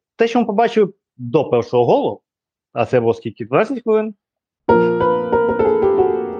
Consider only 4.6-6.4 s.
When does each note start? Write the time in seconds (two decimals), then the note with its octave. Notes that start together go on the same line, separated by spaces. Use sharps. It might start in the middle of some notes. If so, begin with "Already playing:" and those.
4.68 A#2 F3 A#4
5.00 B4
5.32 A#4
5.49 A#4
5.59 A4
5.65 G#4
5.82 G4
5.98 F#4